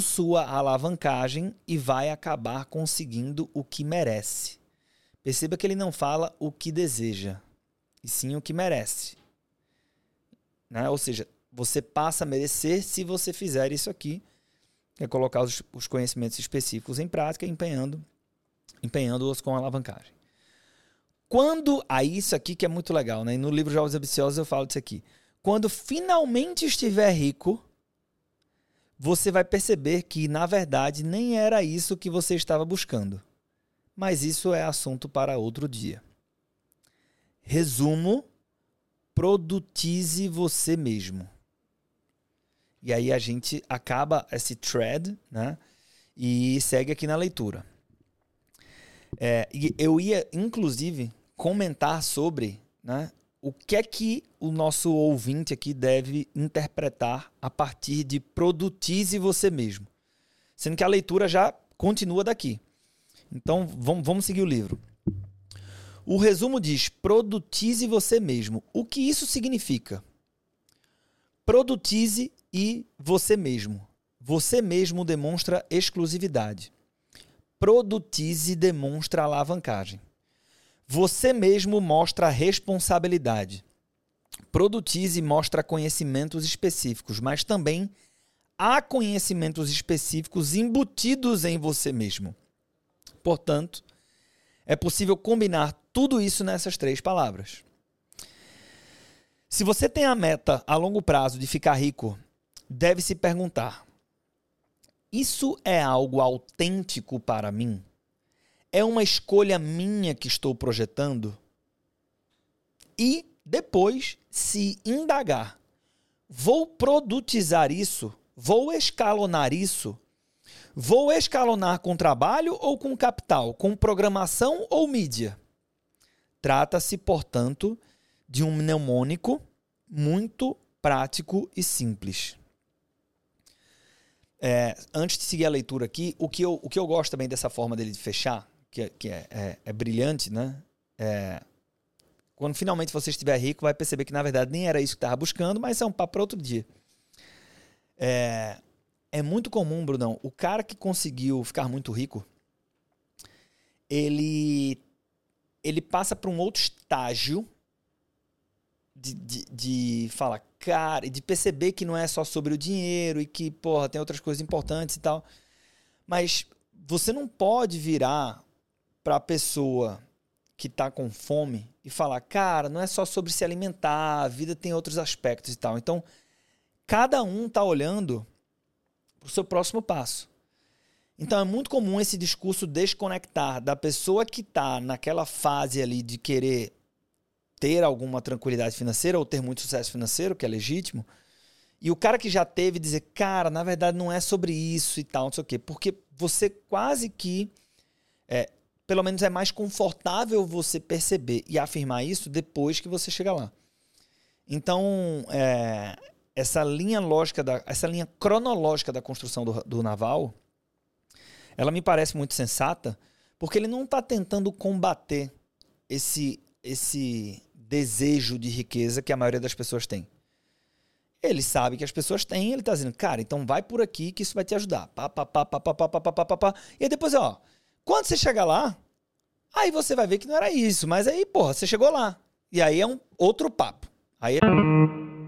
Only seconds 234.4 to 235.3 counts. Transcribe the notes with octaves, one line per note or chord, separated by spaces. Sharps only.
A3
F#3
D#3
G#3
D#3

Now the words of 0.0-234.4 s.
sua alavancagem e vai acabar conseguindo o que merece. Perceba que ele não fala o que deseja, e sim o que merece. Né? Ou seja, você passa a merecer se você fizer isso aqui, que é colocar os, os conhecimentos específicos em prática, empenhando, empenhando-os com alavancagem. Quando. Aí, isso aqui que é muito legal, né? E no livro Jogos Ambiciosos eu falo disso aqui. Quando finalmente estiver rico, você vai perceber que, na verdade, nem era isso que você estava buscando. Mas isso é assunto para outro dia. Resumo: produtize você mesmo. E aí a gente acaba esse thread, né? E segue aqui na leitura. É, e eu ia, inclusive, comentar sobre né, o que é que o nosso ouvinte aqui deve interpretar a partir de produtize você mesmo? Sendo que a leitura já continua daqui. Então vamos, seguir o livro. O resumo diz: produtize você mesmo. O que isso significa? Produtize e você mesmo. Você mesmo demonstra exclusividade. Produtize demonstra alavancagem. Você mesmo mostra responsabilidade. Produtize mostra conhecimentos específicos, mas também há conhecimentos específicos embutidos em você mesmo. Portanto, é possível combinar tudo isso nessas três palavras. Se você tem a meta a longo prazo de ficar rico, deve se perguntar: isso é algo autêntico para mim? É uma escolha minha que estou projetando? E depois se indagar: vou produtizar isso? Vou escalonar isso? Vou escalonar com trabalho ou com capital? Com programação ou mídia? Trata-se, portanto, de um mnemônico muito prático e simples. É, antes de seguir a leitura aqui, o que, eu, o que eu gosto também dessa forma dele de fechar, que, é, que é, é, é brilhante, né? É, quando finalmente você estiver rico, vai perceber que na verdade nem era isso que estava buscando, mas é um papo para outro dia. É, é muito comum, Brunão, o cara que conseguiu ficar muito rico, ele, ele passa para um outro estágio de, de, de falar, cara, e de perceber que não é só sobre o dinheiro e que, porra, tem outras coisas importantes e tal. Mas você não pode virar para a pessoa que tá com fome e falar, cara, não é só sobre se alimentar, a vida tem outros aspectos e tal. Então, cada um tá olhando para o seu próximo passo. Então é muito comum esse discurso desconectar da pessoa que está naquela fase ali de querer ter alguma tranquilidade financeira ou ter muito sucesso financeiro, que é legítimo, e o cara que já teve dizer, cara, na verdade não é sobre isso e tal, não sei o quê. Porque você quase que. É, pelo menos é mais confortável você perceber e afirmar isso depois que você chega lá. Então, é, essa linha lógica, da, essa linha cronológica da construção do, do naval, ela me parece muito sensata, porque ele não está tentando combater esse, esse desejo de riqueza que a maioria das pessoas tem. Ele sabe que as pessoas têm, ele está dizendo, cara, então vai por aqui que isso vai te ajudar. Pá, pá, pá, pá, pá, pá, pá, pá, pá. E aí depois, ó, quando você chegar lá, aí você vai ver que não era isso, mas aí, porra, você chegou lá. E aí é um outro papo. Aí